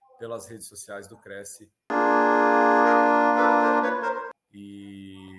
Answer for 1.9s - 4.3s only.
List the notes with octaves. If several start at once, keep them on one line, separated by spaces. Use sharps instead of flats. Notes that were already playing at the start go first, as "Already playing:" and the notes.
Already playing: A#3 D4 F4 G#4
G#4 A#4
A4 B4
A#4 C5
B4 C#5
A#4 C5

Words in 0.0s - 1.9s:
pelas redes sociais do Cresce